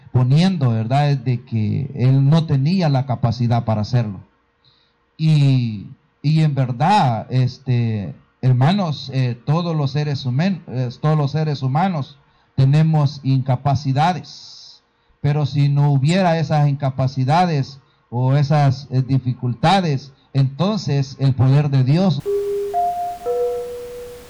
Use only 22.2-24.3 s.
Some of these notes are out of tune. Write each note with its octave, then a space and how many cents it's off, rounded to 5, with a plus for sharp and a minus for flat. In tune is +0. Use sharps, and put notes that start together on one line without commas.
G#4 -45
F5 +15
B4 -30